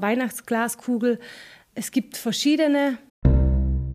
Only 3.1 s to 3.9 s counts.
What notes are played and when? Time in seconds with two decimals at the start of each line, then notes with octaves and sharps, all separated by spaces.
3.25 C2